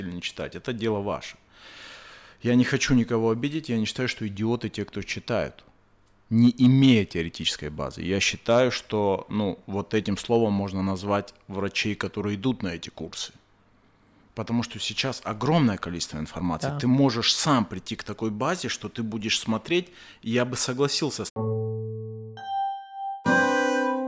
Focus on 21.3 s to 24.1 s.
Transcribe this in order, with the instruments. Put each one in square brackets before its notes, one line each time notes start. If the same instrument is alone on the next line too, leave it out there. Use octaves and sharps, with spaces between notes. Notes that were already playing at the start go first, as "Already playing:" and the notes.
[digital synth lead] A2
G5
[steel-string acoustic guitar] C4 [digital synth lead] D4 [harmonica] B4 [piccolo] G6